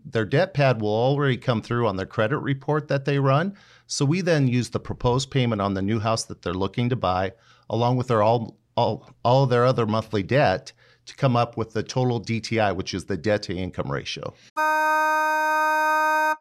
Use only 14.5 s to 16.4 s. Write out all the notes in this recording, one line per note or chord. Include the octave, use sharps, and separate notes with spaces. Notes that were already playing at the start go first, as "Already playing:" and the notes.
D#4 D#6